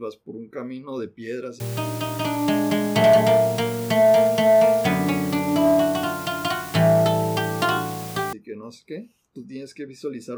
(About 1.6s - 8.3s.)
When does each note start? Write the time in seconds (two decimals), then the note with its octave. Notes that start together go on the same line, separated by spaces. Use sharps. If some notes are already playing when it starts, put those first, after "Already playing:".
Already playing: A#2 G3
1.77 D#4
2.01 D#4
2.19 D#4
2.25 D4
2.48 G#3
2.71 G#3
2.95 A#2 F#3 A3
3.04 G#3
3.13 A3
3.27 A#3
3.58 A#3
3.90 A3
4.14 A#3
4.38 A3
4.61 A#3
4.84 F#2 D3 F#3 B3
5.08 C#4
5.32 D4
5.56 E4
5.79 F#4
5.95 F#4
6.03 F4
6.27 F4
6.45 F4
6.50 F#4
6.74 A2 E3 G3 A4
7.06 A4
7.37 G4
7.62 F4
7.69 F#4
8.16 G4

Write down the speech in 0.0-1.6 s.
vas por un camino de piedras